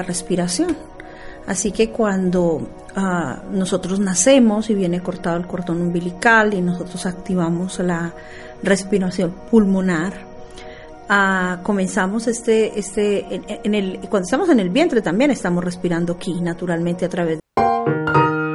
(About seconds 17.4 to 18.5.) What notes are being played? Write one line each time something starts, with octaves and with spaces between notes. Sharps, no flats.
A#3 G5 C6
D#3
F6
D#3 A#5 D#6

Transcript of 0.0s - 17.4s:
respiración. Así que cuando ah, nosotros nacemos y viene cortado el cordón umbilical y nosotros activamos la respiración pulmonar, comenzamos este, este, en, el, cuando estamos en el vientre también estamos respirando ki naturalmente a través